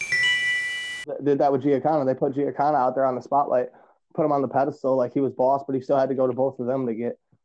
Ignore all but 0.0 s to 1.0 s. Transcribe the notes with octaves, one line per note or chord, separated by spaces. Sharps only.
D7
B6
F#7